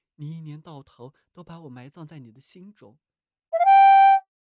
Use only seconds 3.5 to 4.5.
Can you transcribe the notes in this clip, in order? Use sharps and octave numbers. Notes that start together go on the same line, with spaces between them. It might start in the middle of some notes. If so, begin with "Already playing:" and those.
E5
F5
G5